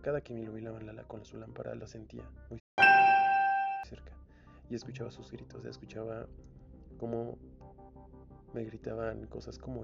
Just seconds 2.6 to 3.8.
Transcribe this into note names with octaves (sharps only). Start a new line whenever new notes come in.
G5 G6 E7